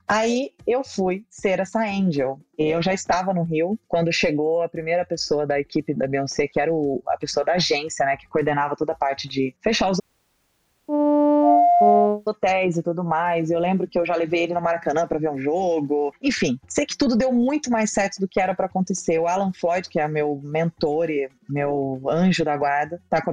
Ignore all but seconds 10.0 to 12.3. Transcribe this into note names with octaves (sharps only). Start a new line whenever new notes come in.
D4
F5
G#3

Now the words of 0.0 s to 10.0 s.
Aí eu fui ser essa Angel. Eu já estava no Rio quando chegou a primeira pessoa da equipe da Beyoncé, que era o, a pessoa da agência, né, que coordenava toda a parte de fechar os